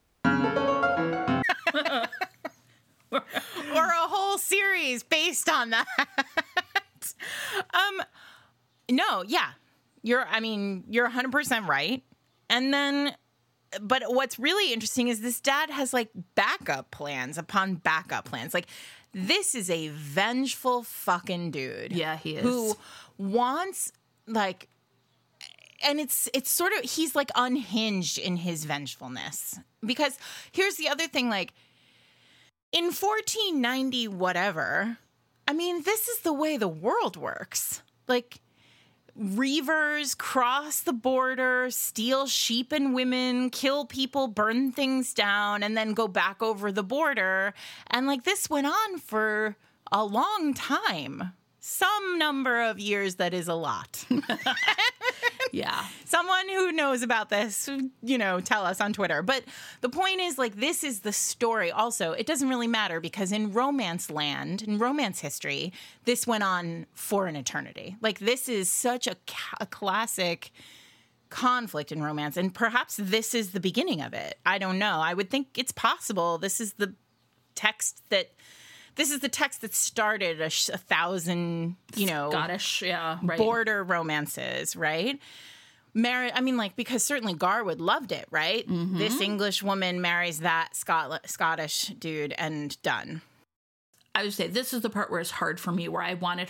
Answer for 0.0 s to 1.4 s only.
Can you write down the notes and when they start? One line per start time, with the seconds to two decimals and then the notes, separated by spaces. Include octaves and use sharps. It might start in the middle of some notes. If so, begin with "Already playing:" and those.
0.25 C#3
0.44 A4
0.56 C#4
0.68 C#5
0.83 F5
0.97 E3
1.13 F#5
1.28 C3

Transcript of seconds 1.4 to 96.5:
or a whole series based on that. um no, yeah. You're I mean, you're 100% right. And then but what's really interesting is this dad has like backup plans upon backup plans. Like this is a vengeful fucking dude. Yeah, he is. Who wants like and it's it's sort of he's like unhinged in his vengefulness. Because here's the other thing like in 1490 whatever i mean this is the way the world works. Like reavers cross the border steal sheep and women kill people burn things down and then go back over the border. And like this went on for a long time. Some number of years that is a lot yeah. someone who knows about this, you know, tell us on Twitter. But the point is, like, this is the story. Also, it doesn't really matter because in romance land, in romance history, this went on for an eternity. Like, this is such a, ca- a classic conflict in romance. And perhaps this is the beginning of it. I don't know. I would think it's possible. This is the text that. This is the text that started a, sh- a thousand, you know, Scottish, yeah, right. border romances, right? married. I mean, like because certainly Garwood loved it, right? Mm-hmm. This English woman marries that Scot- Scottish dude, and done. I would say this is the part where it's hard for me, where I wanted